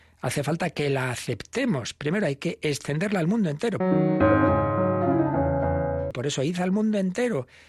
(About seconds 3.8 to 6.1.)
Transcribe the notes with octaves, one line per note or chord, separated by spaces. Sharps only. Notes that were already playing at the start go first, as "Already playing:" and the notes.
Already playing: F#3
D#3
G#2 C#4
C4
C#3 C#4
G#2
F#3
F4
C#3 E4
D#4
D4
E2 C#3 C#4
E2